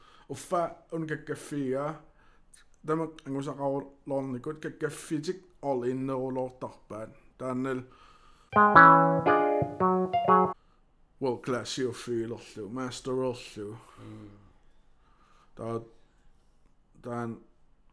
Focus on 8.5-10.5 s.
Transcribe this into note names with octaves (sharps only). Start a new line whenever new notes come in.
G#3 G5
E3 C#4
D4 F4 G#4 D5 D#5
F#3
F5
F#3 G#4